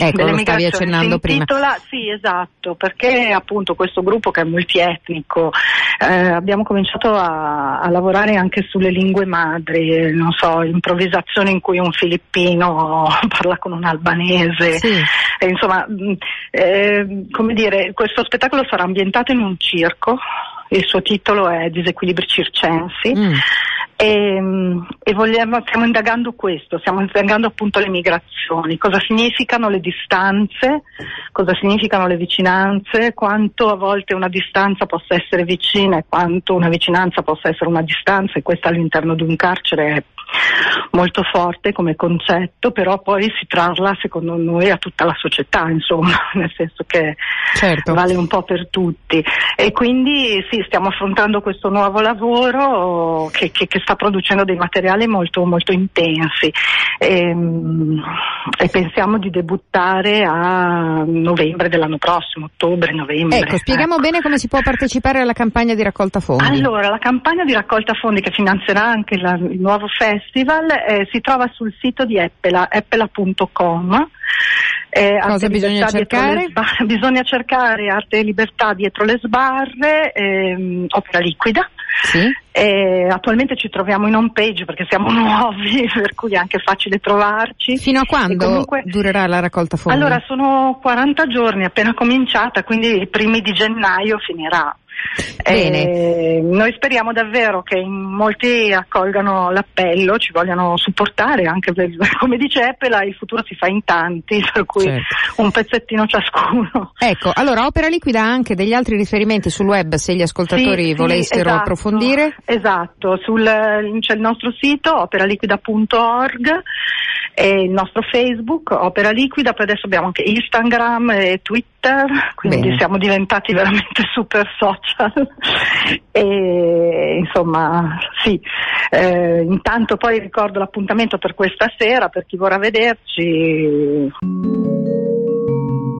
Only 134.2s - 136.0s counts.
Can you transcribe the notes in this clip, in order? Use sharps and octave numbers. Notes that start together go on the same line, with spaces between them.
F#3 C#4
A3 C4 A4
F#3 A#3
D#3 C#5
A#4
A#4
C#4
C#3 A#3
C3 C#4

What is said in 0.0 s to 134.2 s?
Ecco, lo stavi accennando si intitola, Sì, esatto, perché appunto questo gruppo che è multietnico, eh, abbiamo cominciato a, a, lavorare anche sulle lingue madri, non so, improvvisazioni in cui un filippino parla con un albanese, sì. e, insomma, mm, eh, come dire, questo spettacolo sarà ambientato in un circo, il suo titolo è Disequilibri circensi. Mm e, ehm, e vogliamo, stiamo indagando questo, stiamo indagando appunto le migrazioni, cosa significano le distanze, cosa significano le vicinanze, quanto a volte una distanza possa essere vicina e quanto una vicinanza possa essere una distanza e questo all'interno di un carcere è molto forte come concetto, però poi si trasla secondo noi a tutta la società, insomma, nel senso che certo. vale un po' per tutti. E quindi sì, stiamo affrontando questo nuovo lavoro che, che, che sta sta producendo dei materiali molto, molto intensi e, ehm, e, pensiamo di debuttare a novembre dell'anno prossimo, ottobre-novembre. Ecco, spieghiamo ecco. bene come si può partecipare alla campagna di raccolta fondi. Allora, la campagna di raccolta fondi che finanzierà anche la, il nuovo festival eh, si trova sul sito di Eppela, eppela.com eh, Cosa bisogna cercare? Sbarre, bisogna cercare Arte e Libertà dietro le sbarre, ehm, opera liquida. Sì. Eh, attualmente ci troviamo in home page perché siamo nuovi, per cui è anche facile trovarci. Fino a quando comunque, durerà la raccolta fondi? Allora, sono 40 giorni, appena cominciata, quindi i primi di gennaio finirà. Eh, noi speriamo davvero che molti accolgano l'appello, ci vogliano supportare, anche per, come dice Apple, il futuro si fa in tanti, per cui certo. un pezzettino ciascuno. Ecco, allora Opera Liquida ha anche degli altri riferimenti sul web se gli ascoltatori sì, volessero esatto, approfondire. Esatto, sul, c'è il nostro sito operaliquida.org e il nostro Facebook, Opera Liquida, poi adesso abbiamo anche Instagram e Twitter, quindi Bene. siamo diventati veramente super social. e insomma, sì. Eh, intanto poi ricordo l'appuntamento per questa sera, per chi vorrà vederci